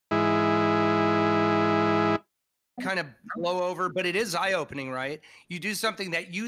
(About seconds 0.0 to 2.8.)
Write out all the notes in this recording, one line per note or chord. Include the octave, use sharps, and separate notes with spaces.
G#2 E3 G#3 E4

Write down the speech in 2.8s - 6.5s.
kind of blow over, but it is eye opening, right? You do something that you